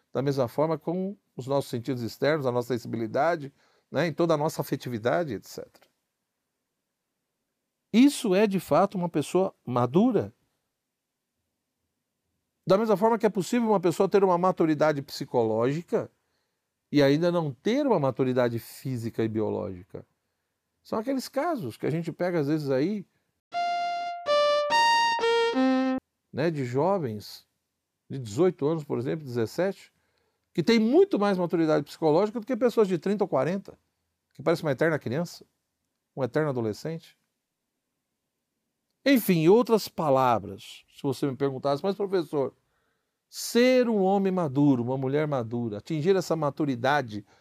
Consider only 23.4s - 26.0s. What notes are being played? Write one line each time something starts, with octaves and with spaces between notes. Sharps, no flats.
F5
D5
A#5
A#4
C4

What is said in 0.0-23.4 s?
da mesma forma com os nossos sentidos externos, a nossa sensibilidade, né, em toda a nossa afetividade, etc. Isso é de fato uma pessoa madura. Da mesma forma que é possível uma pessoa ter uma maturidade psicológica e ainda não ter uma maturidade física e biológica. São aqueles casos que a gente pega às vezes aí,